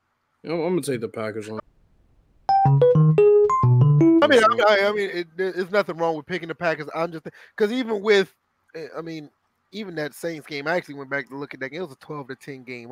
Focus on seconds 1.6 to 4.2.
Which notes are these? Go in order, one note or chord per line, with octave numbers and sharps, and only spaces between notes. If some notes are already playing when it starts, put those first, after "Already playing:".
G5
C#3
B4
D#3
G#4
C6
B2
D3
E4